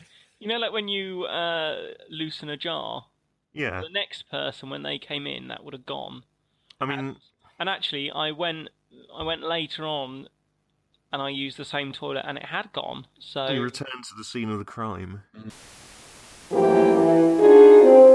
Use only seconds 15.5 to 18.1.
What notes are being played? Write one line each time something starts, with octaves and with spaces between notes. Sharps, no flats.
F#2 A2 E3 F3 A#3 G4
E3
D4 D#4 F4 F#4 G#4
C4